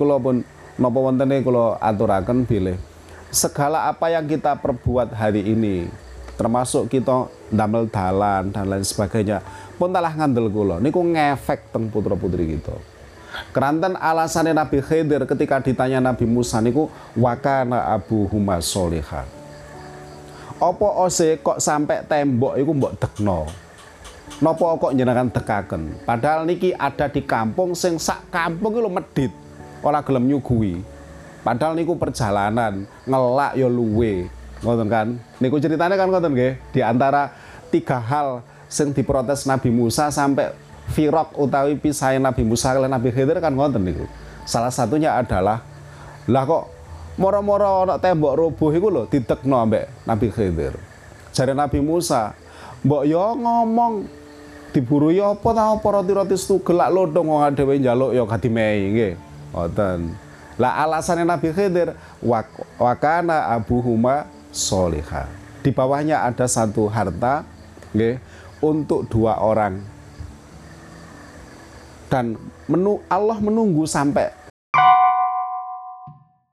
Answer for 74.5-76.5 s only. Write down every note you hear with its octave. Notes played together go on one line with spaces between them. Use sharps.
F#5 B5 C6 D6